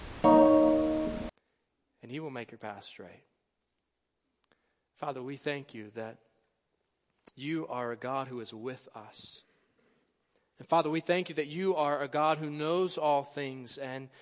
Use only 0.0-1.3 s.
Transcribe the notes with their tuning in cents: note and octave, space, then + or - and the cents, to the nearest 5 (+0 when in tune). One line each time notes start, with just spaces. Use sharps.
A#3 -5 D#4 +0 C#5 +0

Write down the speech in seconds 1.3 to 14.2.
and He will make your path straight. Father, we thank you that you are a God who is with us. And Father, we thank you that you are a God who knows all things and